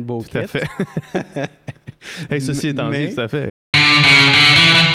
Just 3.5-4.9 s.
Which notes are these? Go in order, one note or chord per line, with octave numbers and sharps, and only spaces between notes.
D3
C#3
D3
E3
E3